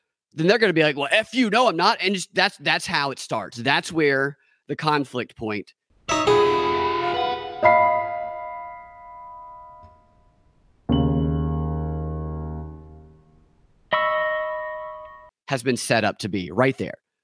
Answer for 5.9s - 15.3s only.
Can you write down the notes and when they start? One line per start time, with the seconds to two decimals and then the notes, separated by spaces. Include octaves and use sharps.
6.09 D#4 C#5 E5 D#6
6.27 F4 G4 G#4 B5
7.00 F5
7.14 B4 F#5
7.63 D#5 F5 B5 C7
10.89 D#2 C#3 F#7
13.93 D#5 B5 C#6 E6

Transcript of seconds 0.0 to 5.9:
then they're going to be like, "Well, f you, no, I'm not," and just, that's that's how it starts. That's where the conflict point